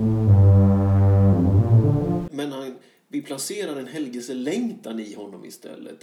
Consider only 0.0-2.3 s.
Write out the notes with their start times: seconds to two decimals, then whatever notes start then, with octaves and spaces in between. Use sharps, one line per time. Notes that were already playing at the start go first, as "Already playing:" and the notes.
Already playing: A2
0.27 G2
1.32 F2
1.45 G2
1.58 A#2
1.71 A2
1.84 D3
2.01 F3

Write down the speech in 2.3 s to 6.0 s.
Men han, vi placerar en helgelselängtan i honom istället.